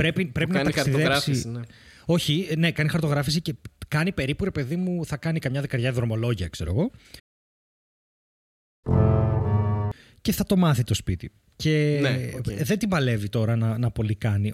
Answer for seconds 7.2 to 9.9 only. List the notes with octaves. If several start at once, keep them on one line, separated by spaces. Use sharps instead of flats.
F1 A2
G#2